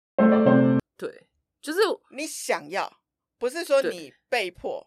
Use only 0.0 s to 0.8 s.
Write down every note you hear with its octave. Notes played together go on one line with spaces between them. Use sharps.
A3 C5
D5
C3 C5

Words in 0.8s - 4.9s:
对，就是你想要，不是说你被迫。